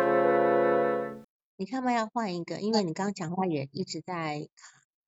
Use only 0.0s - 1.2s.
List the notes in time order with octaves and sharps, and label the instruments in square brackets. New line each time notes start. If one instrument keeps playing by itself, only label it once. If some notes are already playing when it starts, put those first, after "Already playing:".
Already playing: [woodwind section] C#3 F3 A3 C5
B4